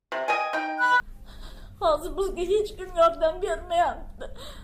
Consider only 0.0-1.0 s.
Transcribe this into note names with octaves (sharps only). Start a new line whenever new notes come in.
C3
D#5 G5 G#5
D#4 G5
B5 F#6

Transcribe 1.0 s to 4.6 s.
Азыр бизге эч ким жардам атты